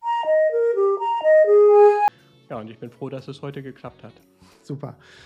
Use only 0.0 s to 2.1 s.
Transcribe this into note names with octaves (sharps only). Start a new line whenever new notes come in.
A#5
D#5
A#4
G4
A#5
D#5
G#4
G#5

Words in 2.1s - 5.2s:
Ja, und ich bin froh, dass es heute geklappt hat. Super.